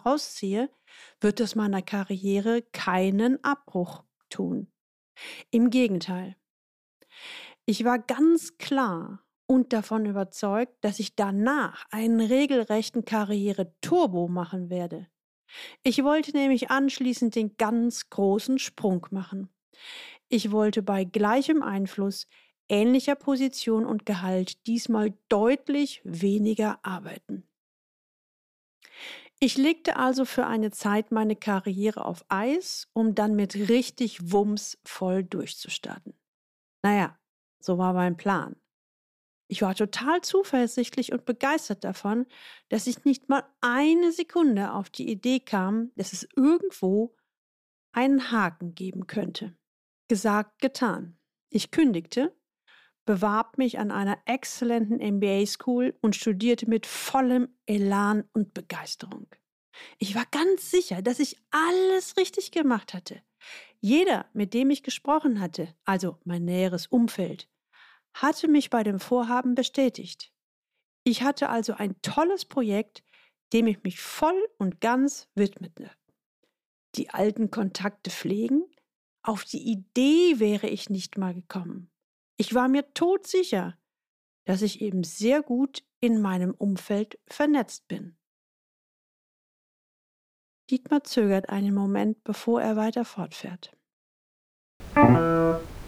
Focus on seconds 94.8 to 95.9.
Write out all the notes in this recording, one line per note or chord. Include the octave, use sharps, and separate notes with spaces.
D4
A#2
B2
E3